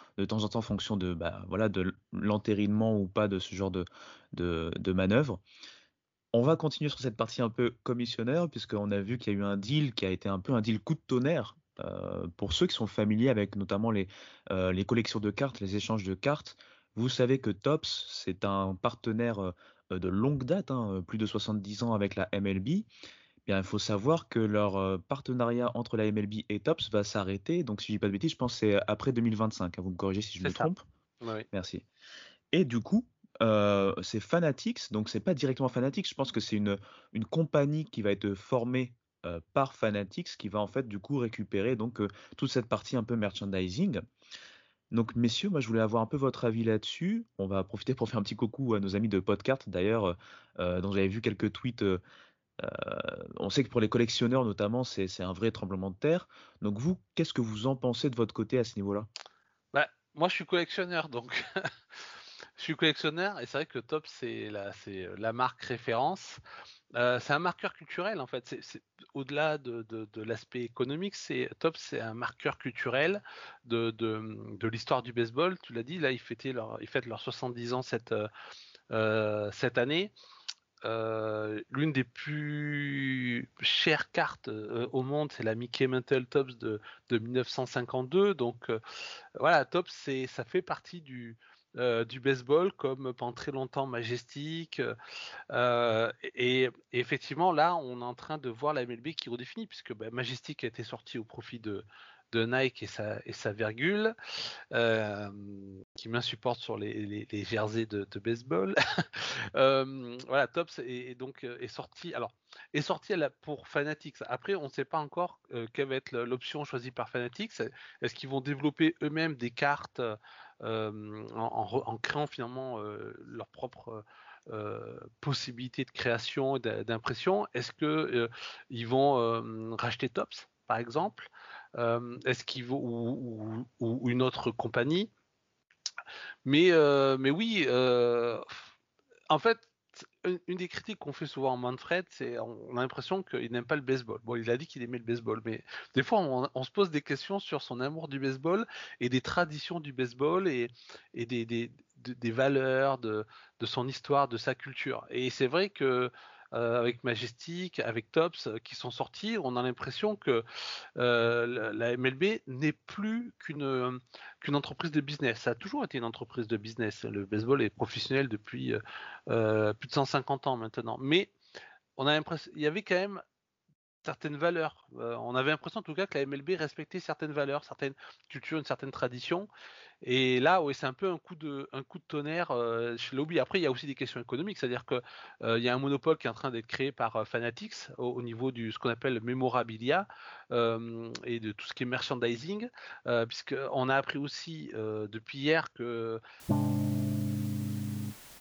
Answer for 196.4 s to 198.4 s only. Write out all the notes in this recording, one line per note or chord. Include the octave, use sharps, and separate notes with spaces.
G#2 C3 G#3 D4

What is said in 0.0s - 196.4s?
de temps en temps en fonction de, bah, voilà, de l'entérinement ou pas de ce genre de, de, manœuvre. On va continuer sur cette partie un peu commissionnaire, puisqu'on a vu qu'il y a eu un deal qui a été un peu un deal coup de tonnerre euh, pour ceux qui sont familiers avec notamment les, euh, collections de cartes, les échanges de cartes. Vous savez que Tops, c'est un partenaire euh, de longue date, hein, plus de 70 ans avec la MLB. Bien, il faut savoir que leur partenariat entre la MLB et Tops va s'arrêter. Donc, si je dis pas de bêtises, je pense que c'est après 2025. Hein, vous me corrigez si je me trompe. Oui. Merci. Et du coup, euh, c'est Fanatics, donc c'est pas directement Fanatics, je pense que c'est une, une compagnie qui va être formée euh, par Fanatics qui va en fait du coup récupérer donc euh, toute cette partie un peu merchandising. Donc messieurs, moi je voulais avoir un peu votre avis là-dessus. On va profiter pour faire un petit coucou à nos amis de Podcart d'ailleurs, dont j'avais vu quelques tweets. On sait que pour les collectionneurs notamment, c'est un vrai tremblement de terre. Donc vous, qu'est-ce que vous en pensez de votre côté à ce niveau-là? Bah, Moi je suis collectionneur, donc je suis collectionneur et c'est vrai que Top c'est la, euh, la marque référence. Euh, c'est un marqueur culturel en fait. Au-delà de, l'aspect économique, c'est Top c'est un marqueur culturel de, l'histoire du baseball. Tu l'as dit, là ils fêtaient leur, fêtent leurs 70 ans cette euh, cette année. Euh, l'une des plus chères cartes euh, au monde, c'est la Mickey Mantle Tops de, de 1952. Donc euh, voilà, Tops, c'est, ça fait partie du, du baseball comme pendant très longtemps Majestic. Et, effectivement, là, on est en train de voir la MLB qui redéfinit, puisque bah, Majestic a été sorti au profit de, de Nike et sa, virgule, euh, qui m'insupporte sur les, jerseys de, baseball. euh, voilà, Tops est, donc est sorti. Alors, est sorti pour Fanatics. Après, on ne sait pas encore euh, quelle va être l'option choisie par Fanatics. Est-ce qu'ils vont développer eux-mêmes des cartes euh, en, créant finalement euh, leur propre euh, possibilité de création d'impression? Est-ce que euh, ils vont euh, racheter Tops? Par exemple euh, Est-ce vont ou, une autre compagnie Mais euh, mais oui, euh, en fait, une des critiques qu'on fait souvent à Manfred, c'est on a l'impression qu'il n'aime pas le baseball. Bon, il a dit qu'il aimait le baseball, mais des fois on, on, se pose des questions sur son amour du baseball et des traditions du baseball et, et des, des, des, valeurs de, de son histoire, de sa culture. Et c'est vrai que avec Majestic, avec Tops euh, qui sont sortis, on a l'impression que euh, la MLB n'est plus qu'une qu'une entreprise de business. Ça a toujours été une entreprise de business. Le baseball est professionnel depuis euh, plus de 150 ans maintenant. Mais on a l'impression, il y avait quand même certaines valeurs. Euh, on avait l'impression en tout cas que la MLB respectait certaines valeurs, certaines cultures, une certaine tradition. Et là, c'est un peu un coup de, tonnerre euh, chez Lobby. Après, il y a aussi des questions économiques, c'est-à-dire que euh, y a un monopole qui est en train d'être créé par Fanatics au, au, niveau du ce qu'on appelle le memorabilia et de tout ce qui est merchandising, puisqu'on a appris aussi depuis hier que